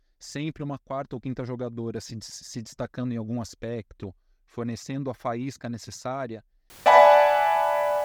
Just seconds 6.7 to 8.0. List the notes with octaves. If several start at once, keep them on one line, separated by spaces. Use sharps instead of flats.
D5 E5 F#5 G#5 A5 B5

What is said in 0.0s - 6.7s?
sempre uma quarta ou quinta jogadora se, se destacando em algum aspecto, fornecendo a faísca necessária,